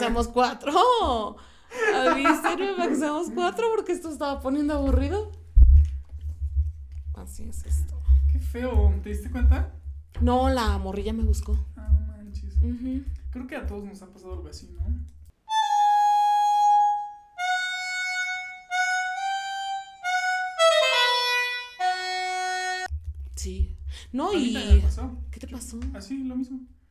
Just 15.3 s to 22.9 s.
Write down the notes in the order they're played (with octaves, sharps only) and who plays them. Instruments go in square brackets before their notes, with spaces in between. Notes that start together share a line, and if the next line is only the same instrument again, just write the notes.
[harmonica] A5
G#5
F#5
F#5
G5
F#5
E5
D#5
C5
B4
F#4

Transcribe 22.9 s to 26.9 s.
Sí. No, A mí y. me pasó. ¿Qué te pasó? Así, lo mismo.